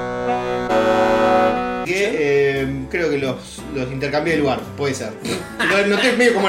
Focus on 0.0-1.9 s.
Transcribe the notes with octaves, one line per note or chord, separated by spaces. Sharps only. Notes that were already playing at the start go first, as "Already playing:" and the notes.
Already playing: B2 F#3
B3
A2 F#3 B3
F#3